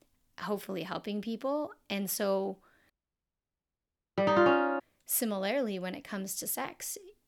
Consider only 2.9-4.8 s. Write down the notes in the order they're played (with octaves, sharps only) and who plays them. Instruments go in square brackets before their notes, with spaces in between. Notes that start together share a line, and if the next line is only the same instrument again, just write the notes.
[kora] G3
D#4
F4
C#4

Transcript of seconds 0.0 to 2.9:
hopefully helping people. And so